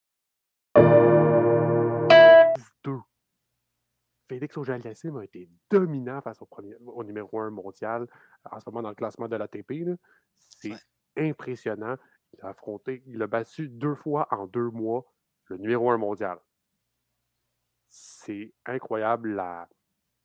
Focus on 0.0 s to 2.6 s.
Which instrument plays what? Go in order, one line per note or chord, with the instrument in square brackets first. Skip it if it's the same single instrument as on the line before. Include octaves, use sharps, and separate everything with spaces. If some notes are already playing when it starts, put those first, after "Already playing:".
[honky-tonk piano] G#1 A#2 D5
[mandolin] E4